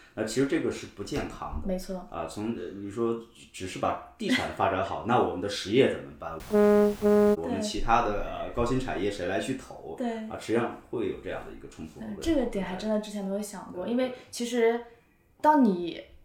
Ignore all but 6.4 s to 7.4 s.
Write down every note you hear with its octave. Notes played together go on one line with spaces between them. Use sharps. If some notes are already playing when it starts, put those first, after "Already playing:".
G#3
G#3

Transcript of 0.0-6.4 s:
那其实这个是不健康的，没错啊，从你说只是把地产发展好，那我们的实业怎么办？